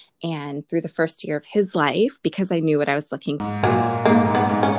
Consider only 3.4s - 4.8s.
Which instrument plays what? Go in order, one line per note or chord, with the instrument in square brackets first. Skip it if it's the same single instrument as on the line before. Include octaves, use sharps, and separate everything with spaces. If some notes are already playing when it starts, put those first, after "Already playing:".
Already playing: [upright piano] G#2
[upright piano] A#2 [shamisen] F#3
[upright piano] G#2 [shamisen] A#3
[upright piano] G#2
[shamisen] B3
[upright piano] G#2
[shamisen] C#4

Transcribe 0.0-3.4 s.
And through the first year of his life, because I knew what I was looking